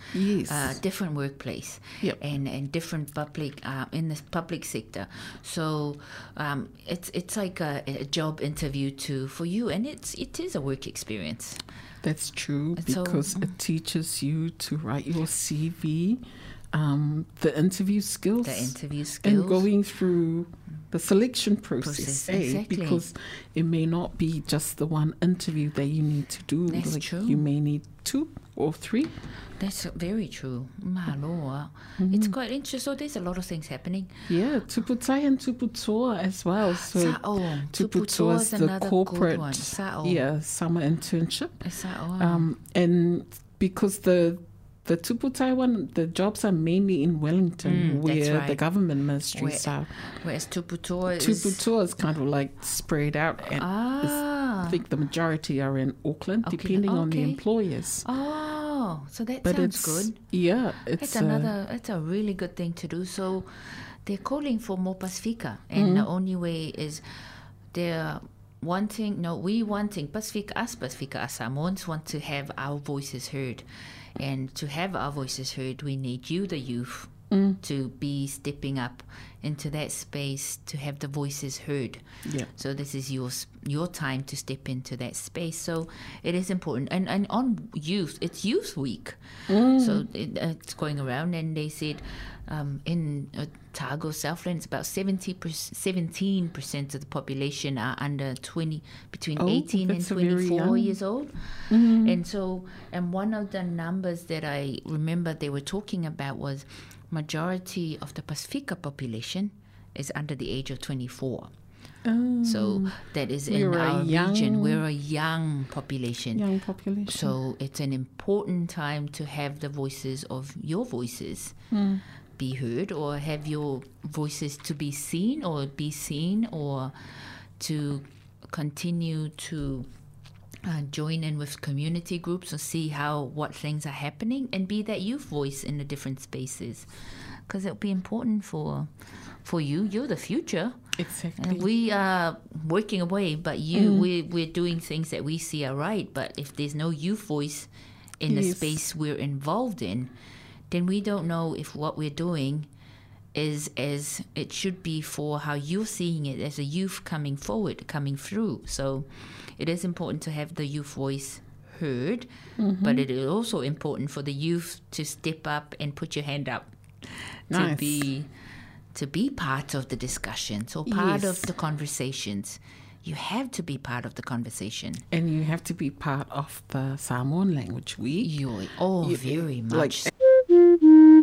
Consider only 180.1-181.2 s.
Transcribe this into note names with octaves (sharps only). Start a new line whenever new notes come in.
C5
F4
D#4